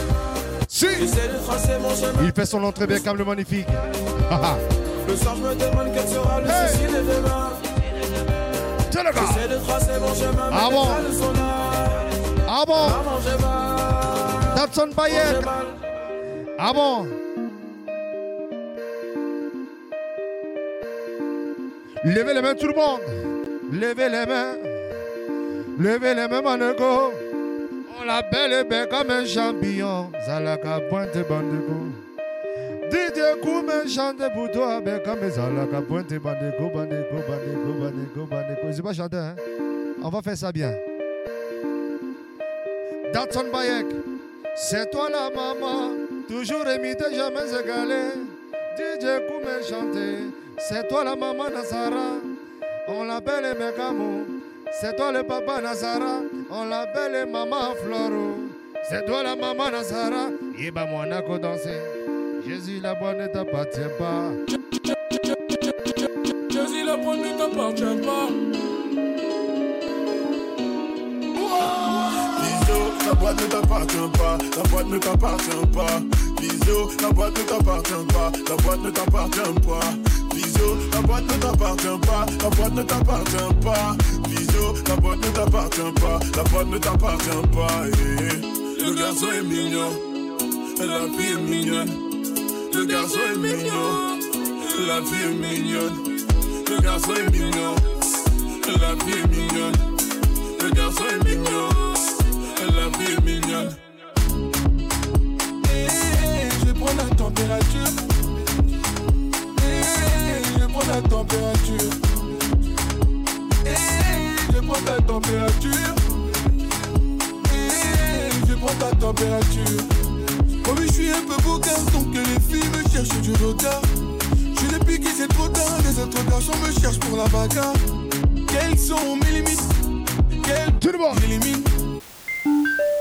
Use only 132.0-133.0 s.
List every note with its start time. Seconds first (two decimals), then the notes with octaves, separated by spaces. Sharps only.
132.28 C7
132.46 D4
132.65 G6
132.79 D5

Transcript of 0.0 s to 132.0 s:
Si J'essaie de tracer mon chemin. Il fait son entrée Beckham le magnifique. Haha. Le soir, je me demande quel sera le Hey. souci de demain. Tiens le gars J'essaie de tracer mon chemin, mais Ah les bon balles sont là. Ah bon Maman, j'ai mal. Datsun J'ai Bayek. Ah bon Levez les mains tout le monde. Levez les mains. Levez les mains Monaco. On l'appelle et bien comme un champignon Zalaka pointe bandeko DJ Koumen chante pour toi ben comme Zalaka pointe bandeko bandeko bandeko bandeko bandeko Je sais pas chanter hein. On va faire ça bien. Datsun Bayek. C'est toi la maman, toujours imité, jamais égalé. DJ Koumé chanté, c'est toi la maman Nazara, on l'appelle Mekamo. C'est toi le papa Nazara, on l'appelle maman Floro. C'est toi la maman Nazara, Yeba Monaco danser. Jésus la bonne ne t'appartient pas. Jésus, la bonne ne t'appartient pas. Bisous, la boîte ne t'appartient pas, la boîte ne t'appartient pas. Bisous, la boîte ne t'appartient pas, la boîte ne t'appartient pas. Bisous, la boîte ne t'appartient pas, la boîte ne t'appartient pas. Bisous, la boîte ne t'appartient pas, la boîte ne t'appartient pas. eh, eh. Le garçon est mignon, la fille est mignonne. Le garçon est mignon, la fille est mignonne. Le garçon est mignon, la fille est mignonne. Le garçon est mignon, la fille est mignonne. Eh, je vais la température. Prendre la température. Je prendre la température. Je prendre ta température. Oh oui, je suis un peu beau garçon que les filles me cherchent du retard. Je l'ai piqué, c'est trop tard. Les autres garçons me cherchent pour la bagarre. Quelles sont mes limites? Quelles Tout le monde j'élimine